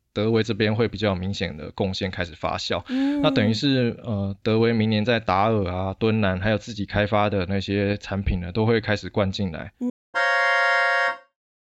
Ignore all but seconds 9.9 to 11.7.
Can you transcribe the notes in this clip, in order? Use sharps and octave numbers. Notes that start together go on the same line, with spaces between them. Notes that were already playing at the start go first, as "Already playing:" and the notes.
C5 C#5 F5 A#5 C6